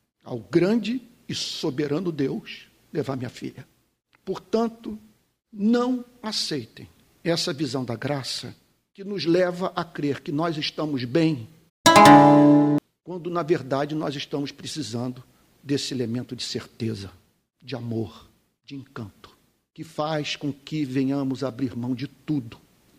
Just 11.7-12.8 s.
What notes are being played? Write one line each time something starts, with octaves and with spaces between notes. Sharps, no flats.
E4
G#3
D3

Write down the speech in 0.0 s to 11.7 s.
ao grande e soberano Deus levar minha filha. Portanto, não aceitem essa visão da graça que nos leva a crer que nós estamos bem,